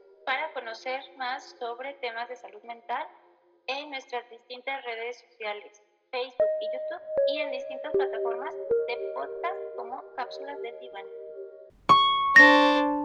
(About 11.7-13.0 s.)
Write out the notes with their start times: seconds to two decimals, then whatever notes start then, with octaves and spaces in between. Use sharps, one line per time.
11.89 C#6
12.36 D4 C5 A#6